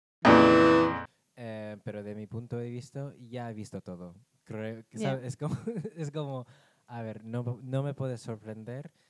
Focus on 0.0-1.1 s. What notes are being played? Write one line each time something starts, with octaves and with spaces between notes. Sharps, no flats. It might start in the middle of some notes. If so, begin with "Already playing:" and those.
F2 A#2 C#3 E3